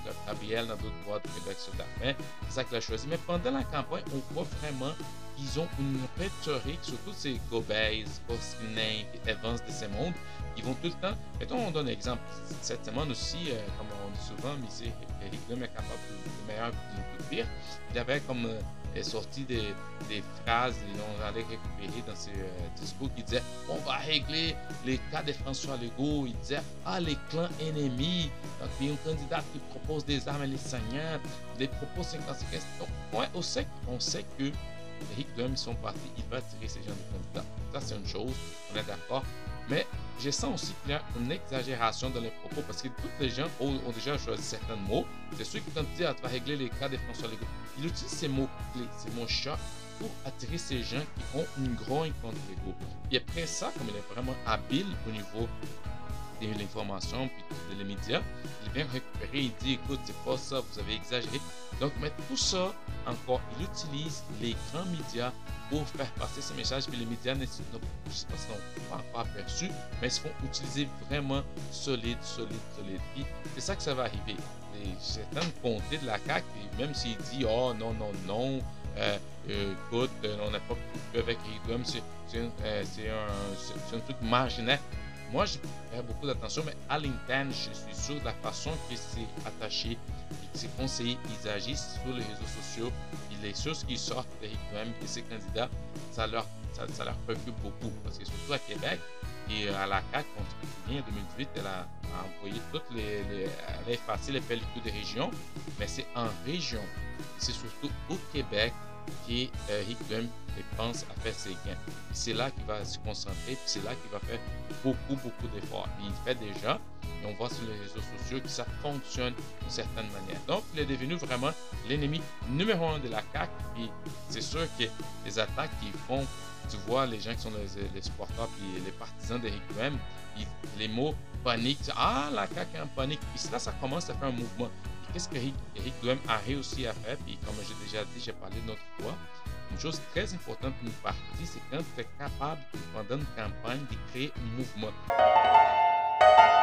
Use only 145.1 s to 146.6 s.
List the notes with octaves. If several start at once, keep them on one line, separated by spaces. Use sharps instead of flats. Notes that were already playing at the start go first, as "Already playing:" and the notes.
Already playing: A#4 C#5 F5
D#5 F#5
A5
F#5
F5 A5
D#5 F#5
F5 A5